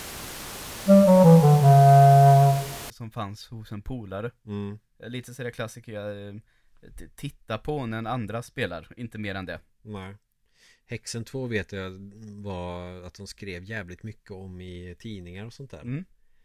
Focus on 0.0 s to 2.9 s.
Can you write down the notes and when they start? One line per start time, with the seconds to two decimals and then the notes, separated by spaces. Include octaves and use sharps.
0.88 G3
1.07 F#3
1.24 E3
1.42 D3
1.61 C#3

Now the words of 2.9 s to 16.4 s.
som fanns hos en polare. Mm, Eh, Lite sådär klassiker jag eh, t- tittar på när en andra spelar, inte mer än det. nej Häxen 2 vet jag var att de skrev jävligt mycket om i tidningar och sånt där Mm.